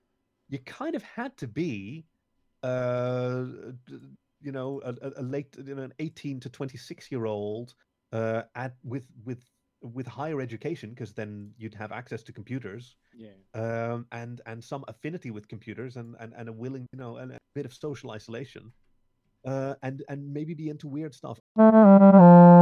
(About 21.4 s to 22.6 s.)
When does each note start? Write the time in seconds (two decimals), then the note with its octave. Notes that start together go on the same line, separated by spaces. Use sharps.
21.58 A3
21.72 A3
21.86 G3
21.99 G3
22.12 G3
22.20 F3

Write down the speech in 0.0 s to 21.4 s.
you kind of had to be, uh, you know, a, a late, you know, an 18 to 26 year old uh, at with with with higher education because then you'd have access to computers yeah um, and and some affinity with computers and and, and a willing you know and a bit of social isolation uh, and and maybe be into weird stuff.